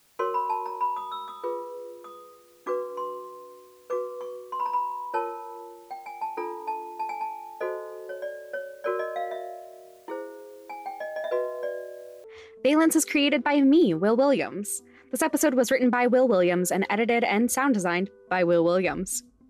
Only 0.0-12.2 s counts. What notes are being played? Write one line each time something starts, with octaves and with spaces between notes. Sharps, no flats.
F#4 A#4 C#5 C6
B5
A5
A#5
B5
D#6
E6
D#6
F4 G#4 B4
D#6
D4 F#4 B4 D6
C6
F#4 B4 D6
C#6
C6
B5
A#5
B5
F4 A#4 C#5 A5
G5
G#5
A5
D4 F4 A4 A#5
A5
A5
G#5
A5
F#4 A4 C5 D#5
C#5
D5
C#5
F#4 A#4 C#5 D5
D#5
F5
E5
E4 G#4 C5
G#5
G5
D#5
D#5
E5
F#4 B4 D#5
D5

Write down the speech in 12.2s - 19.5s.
Valence is created by me, Will Williams. This episode was written by Will Williams and edited and sound designed by Will Williams.